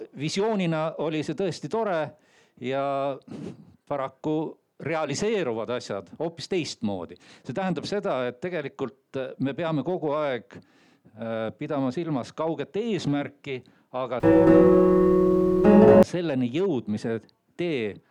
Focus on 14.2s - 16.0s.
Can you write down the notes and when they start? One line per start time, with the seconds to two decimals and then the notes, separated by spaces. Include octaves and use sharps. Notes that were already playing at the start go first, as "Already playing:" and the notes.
14.23 E3 F#3
14.47 E3 F#3
15.64 F#3 G#3
15.82 A3
15.88 F#3 G#3